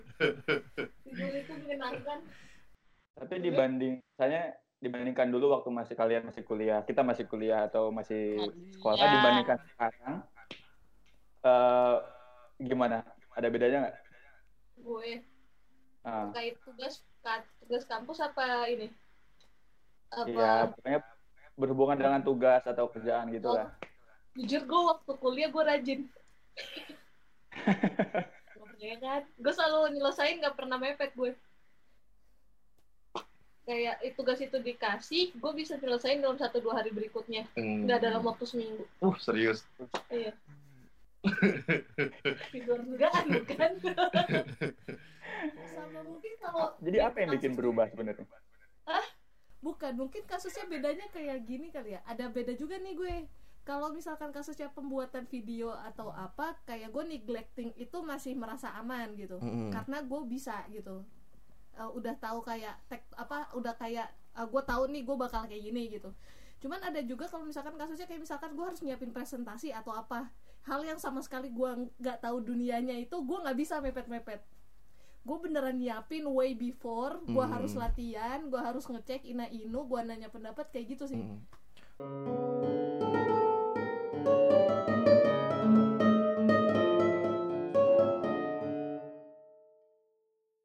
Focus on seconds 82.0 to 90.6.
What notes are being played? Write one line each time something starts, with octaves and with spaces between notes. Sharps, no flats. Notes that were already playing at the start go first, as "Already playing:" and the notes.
Already playing: C#3
B3
D3
G3 A4
A#4
A4
B3
G3 A#4
D3
C#5
G3 D5
E5
A#3 D#5
D5
C#3 D#5
E5
A3
E5
A3 D#5
A3
D#5
E5
F3 D#5
E5
F3
E5
D3
C#5
F2
E5
D3 D#5
D3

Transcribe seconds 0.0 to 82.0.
tidur itu menyenangkan Tapi dibanding, misalnya dibandingkan dulu waktu masih kalian masih kuliah, kita masih kuliah atau masih sekolah Iya. dibandingkan sekarang, eh gimana? Ada bedanya nggak? gue Ah, terkait tugas tugas kampus apa ini apa Iya, pokoknya berhubungan dengan tugas atau kerjaan gitu Oh. lah. jujur gue waktu kuliah gue rajin Gak percaya kan gue selalu nyelesain gak pernah mepet gue kayak itu tugas itu dikasih gue bisa nyelesain dalam satu dua hari berikutnya Hmm. nggak dalam waktu seminggu Uh serius. iya tidur juga kan sama mungkin kalau Jadi apa yang bikin berubah sebenarnya? Bukan, mungkin kasusnya bedanya kayak gini kali ya. Ada beda juga nih gue. Kalau misalkan kasusnya pembuatan video atau apa, kayak gue neglecting itu masih merasa aman gitu. Mm-mm. Karena gue bisa gitu. Eh, udah tahu kayak tek apa, udah kayak eh, gue tahu nih gue bakal kayak gini gitu. Cuman ada juga kalau misalkan kasusnya kayak misalkan gue harus nyiapin presentasi atau apa, hal yang sama sekali gue nggak tahu dunianya itu gue nggak bisa mepet-mepet gue beneran nyiapin way before gue Hmm. harus latihan gue harus ngecek ina inu gue nanya pendapat kayak gitu sih Hmm.